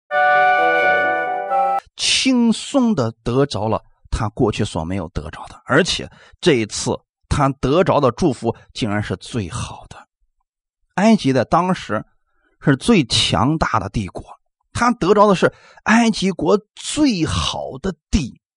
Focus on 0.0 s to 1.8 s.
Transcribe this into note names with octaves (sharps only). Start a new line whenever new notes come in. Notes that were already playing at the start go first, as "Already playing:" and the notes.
G3 D5 F#5
G3
E3
F#2
E3
G3
F#3 E5 G5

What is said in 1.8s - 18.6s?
轻松的得着了他过去所没有得着的，而且这一次他得着的祝福竟然是最好的。埃及在当时是最强大的帝国，他得着的是埃及国最好的地，